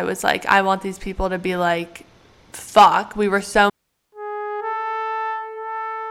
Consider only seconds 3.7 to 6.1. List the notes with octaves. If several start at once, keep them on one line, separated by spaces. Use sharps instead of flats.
G#4
A4
A4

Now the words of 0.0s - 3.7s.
was like, I want these people to be like, fuck, we were so